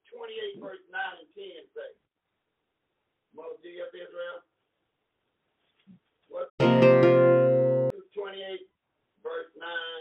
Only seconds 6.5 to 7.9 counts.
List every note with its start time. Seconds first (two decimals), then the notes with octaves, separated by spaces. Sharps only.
6.60 C3 F3 A#3 A#4 D#5
6.82 G4 C5
7.03 F4 A#4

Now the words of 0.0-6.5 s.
28, verse 9 and 10 say? Mother DF Israel, what